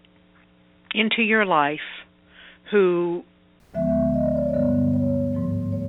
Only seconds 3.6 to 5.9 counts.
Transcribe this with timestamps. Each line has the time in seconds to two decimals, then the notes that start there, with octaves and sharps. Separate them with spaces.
3.74 D2 D3 F3 G#3 B3 E5
4.14 D#5
4.26 D5
4.37 C#5
4.49 D5
4.54 G2 D3 G3 B3
4.93 C#5
5.33 G#2 F3 A3
5.72 C#5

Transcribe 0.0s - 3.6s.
into your life who